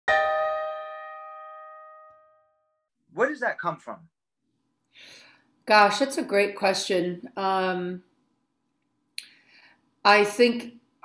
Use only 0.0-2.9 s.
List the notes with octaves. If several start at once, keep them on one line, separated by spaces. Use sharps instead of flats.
D#5 G5 A6 A#6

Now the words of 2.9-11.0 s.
Where does that come from? Gosh, that's a great question. Um, I think,